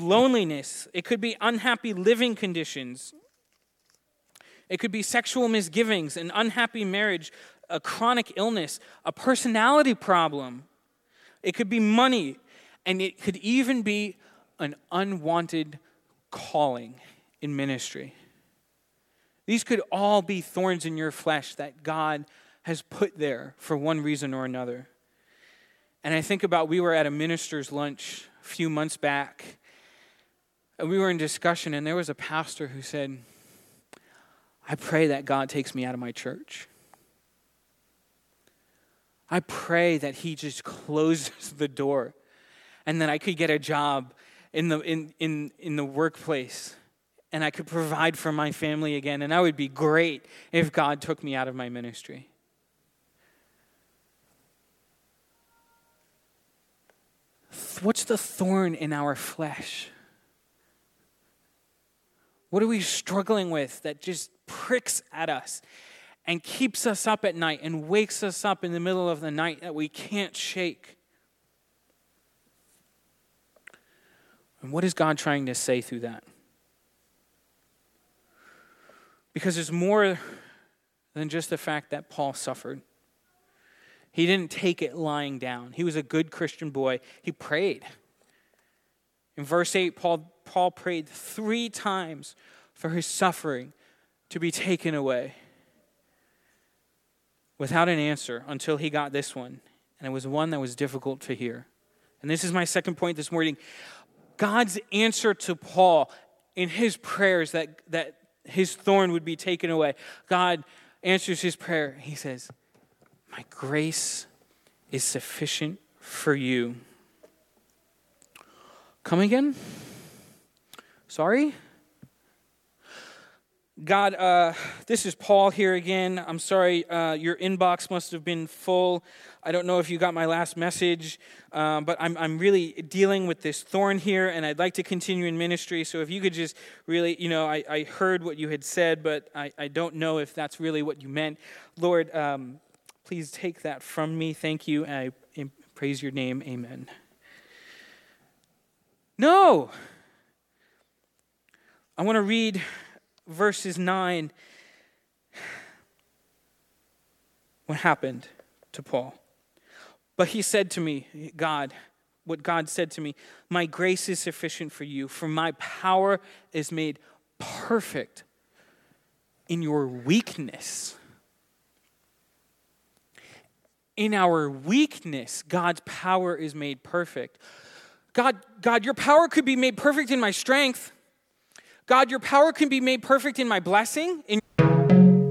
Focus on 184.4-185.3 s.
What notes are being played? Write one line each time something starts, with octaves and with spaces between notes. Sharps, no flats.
C#3 E3
F#3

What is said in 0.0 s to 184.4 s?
loneliness. It could be unhappy living conditions. It could be sexual misgivings an unhappy marriage a chronic illness a personality problem. It could be money. And it could even be an unwanted calling in ministry. These could all be thorns in your flesh that God has put there for one reason or another. And I think about we were at a minister's lunch a few months back, and we were in discussion, and there was a pastor who said, I pray that God takes me out of my church. I pray that He just closes the door and that I could get a job in the, in, in, in the workplace and I could provide for my family again. And that would be great if God took me out of my ministry. What's the thorn in our flesh? What are we struggling with that just pricks at us and keeps us up at night and wakes us up in the middle of the night that we can't shake? And what is God trying to say through that? Because there's more than just the fact that Paul suffered. He didn't take it lying down. He was a good Christian boy. He prayed. In verse 8, Paul, Paul prayed three times for his suffering to be taken away without an answer until he got this one. And it was one that was difficult to hear. And this is my second point this morning. God's answer to Paul in his prayers that, that his thorn would be taken away. God answers his prayer. He says, My grace is sufficient for you. Come again? Sorry? God, uh, this is Paul here again. I'm sorry, uh, your inbox must have been full. I don't know if you got my last message, um, but I'm, I'm really dealing with this thorn here, and I'd like to continue in ministry. So if you could just really, you know, I, I heard what you had said, but I, I don't know if that's really what you meant. Lord, um, please take that from me. Thank you, I praise your name. Amen. No! I want to read verses 9, what happened to Paul? But he said to me, God, what God said to me, My grace is sufficient for you, for my power is made perfect in your weakness. In our weakness, God's power is made perfect. God, God, your power could be made perfect in my strength. God, your power can be made perfect in my blessing, in